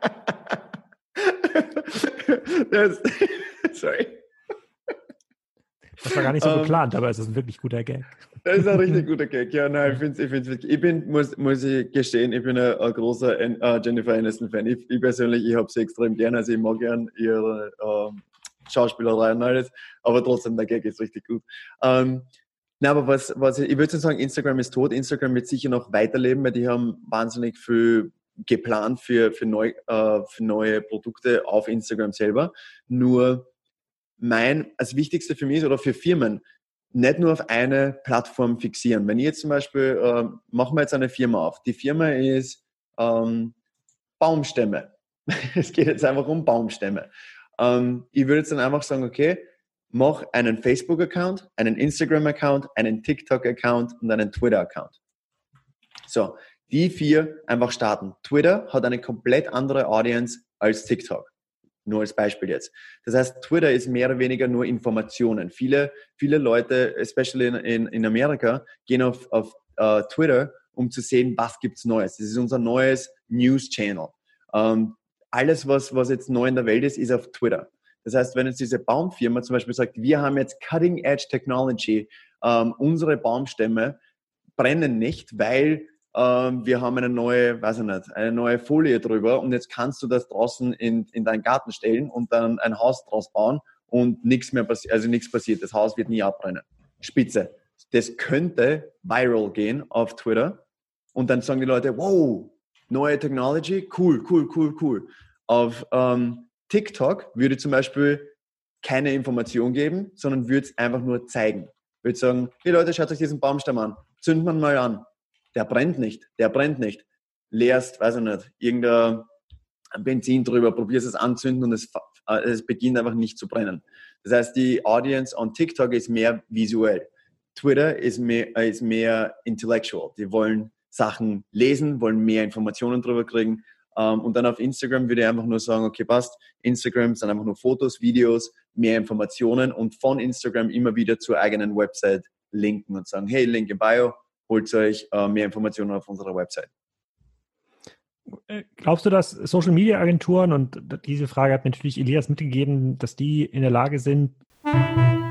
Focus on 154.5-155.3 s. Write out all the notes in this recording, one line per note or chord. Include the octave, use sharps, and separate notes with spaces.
D4
C3 E4
B2 E4